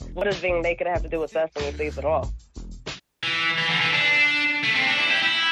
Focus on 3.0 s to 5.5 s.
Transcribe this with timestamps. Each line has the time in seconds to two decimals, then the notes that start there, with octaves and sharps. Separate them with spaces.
3.23 E3
3.58 E3
3.70 D3
3.82 E3
3.94 D4
4.64 A3
4.76 C4
4.88 D4
4.99 E4
5.11 G4
5.23 E4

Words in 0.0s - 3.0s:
What does being naked have to do with sesame seeds at all?